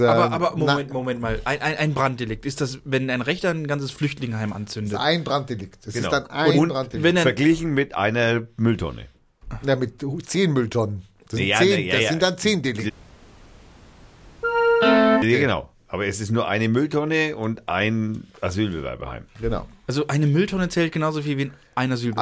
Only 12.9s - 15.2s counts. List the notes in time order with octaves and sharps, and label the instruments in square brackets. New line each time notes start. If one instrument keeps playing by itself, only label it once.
[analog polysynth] A#4 F6
[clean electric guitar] A3 [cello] C4 A4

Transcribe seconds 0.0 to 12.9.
Ähm, Aber, aber Moment, na, Moment mal. Ein, ein, ein Branddelikt. Ist das, wenn ein Rechter ein ganzes Flüchtlingsheim ist anzündet? ein Branddelikt. Das Genau. ist dann ein Und Branddelikt. wenn er- Verglichen mit einer Mülltonne. ja, mit zehn Mülltonnen. Das sind, Ja, zehn, na, ja, das ja. sind dann zehn Delikte.